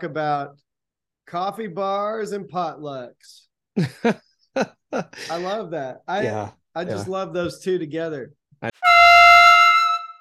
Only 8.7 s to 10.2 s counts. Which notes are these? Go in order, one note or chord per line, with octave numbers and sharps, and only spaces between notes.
F5 E6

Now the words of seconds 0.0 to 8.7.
about coffee bars and potlucks I love that. I yeah, I just yeah. love those two together. I